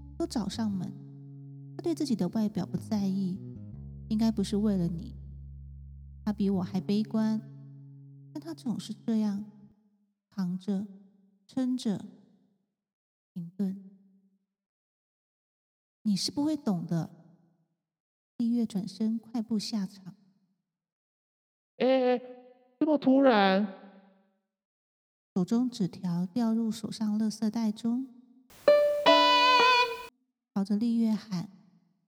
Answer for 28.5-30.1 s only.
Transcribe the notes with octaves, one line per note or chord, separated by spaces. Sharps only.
D5
D4 B4 E5
A#4